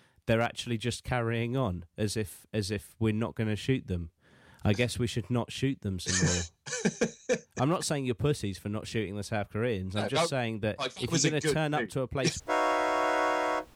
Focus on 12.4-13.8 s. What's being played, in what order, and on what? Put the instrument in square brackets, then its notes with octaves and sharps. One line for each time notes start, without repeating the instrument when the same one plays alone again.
[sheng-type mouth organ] D#4 F#4 B4 C#5 E5 F5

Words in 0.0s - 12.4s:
they're actually just carrying on as if as if we're not going to shoot them I guess we should not shoot them some more. I'm not saying you're pussies for not shooting the South Koreans. I'm No, just that- saying that if you're going to turn up to a place